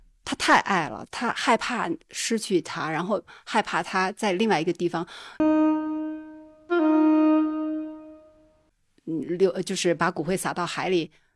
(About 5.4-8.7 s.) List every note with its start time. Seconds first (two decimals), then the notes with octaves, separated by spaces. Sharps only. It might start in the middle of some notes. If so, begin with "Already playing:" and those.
Already playing: D#4
6.71 F4
6.79 D#4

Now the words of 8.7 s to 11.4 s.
嗯，流就是把骨灰撒到海里，